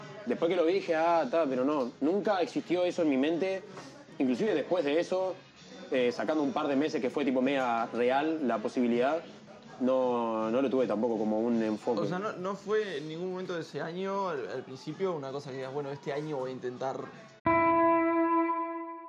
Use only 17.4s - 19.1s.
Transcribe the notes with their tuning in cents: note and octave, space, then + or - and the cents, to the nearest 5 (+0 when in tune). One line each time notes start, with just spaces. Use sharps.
E4 +15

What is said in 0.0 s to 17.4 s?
Después que lo vi dije, ah, está, pero no, nunca existió eso en mi mente. Inclusive después de eso, eh, sacando un par de meses que fue tipo media real la posibilidad, no, no lo tuve tampoco como un enfoque. O sea, no, no fue en ningún momento de ese año, al, al principio, una cosa que digas, bueno, este año voy a intentar.